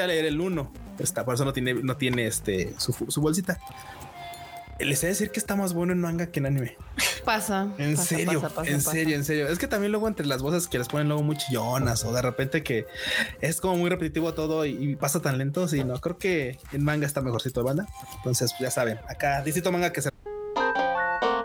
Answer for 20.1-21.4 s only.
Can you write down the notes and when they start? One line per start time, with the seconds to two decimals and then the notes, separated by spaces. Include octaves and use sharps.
20.26 G#4
20.56 C4 G#4 A#4 A5 B5 G6
20.75 F3 C#4 G5
20.95 A5 C#6 F#6 A#6
21.22 A3 A#3 C4 F#5